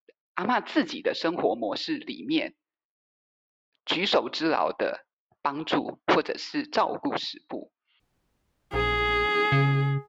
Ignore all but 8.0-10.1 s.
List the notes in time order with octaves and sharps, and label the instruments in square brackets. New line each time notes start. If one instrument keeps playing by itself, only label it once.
[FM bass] A#1 [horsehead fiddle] G#4
[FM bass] C#3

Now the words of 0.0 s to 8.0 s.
阿嬷自己的生活模式里面。举手之劳的帮助，或者是照顾食布。